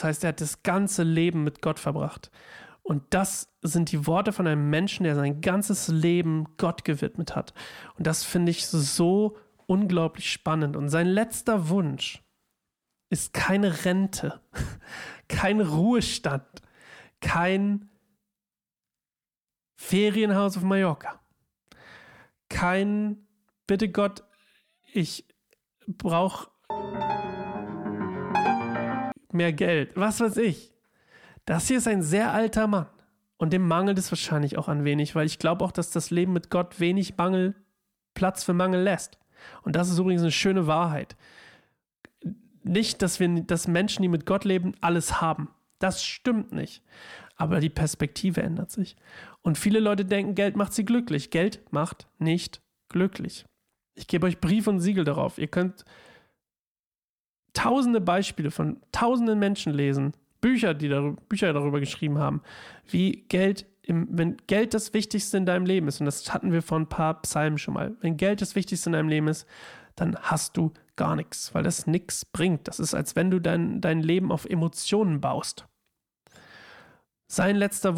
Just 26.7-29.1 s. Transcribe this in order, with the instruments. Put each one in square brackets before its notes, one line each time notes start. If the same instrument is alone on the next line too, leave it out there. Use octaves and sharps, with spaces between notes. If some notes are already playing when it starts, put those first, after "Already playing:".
Already playing: [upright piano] E1 G#3 A5
C3
C2
A5
G#3 G#5
F#2
G1
G#2
E3
G#2
F#2
C#3
F#2 G#5
A#3 G5
A#2
A#1
C4